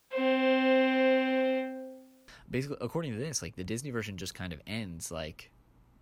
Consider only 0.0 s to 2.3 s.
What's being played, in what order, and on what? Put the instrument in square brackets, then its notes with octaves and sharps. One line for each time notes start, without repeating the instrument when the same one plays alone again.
[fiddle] C4 C5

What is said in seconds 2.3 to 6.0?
basically, according to this, like the Disney version just kind of ends like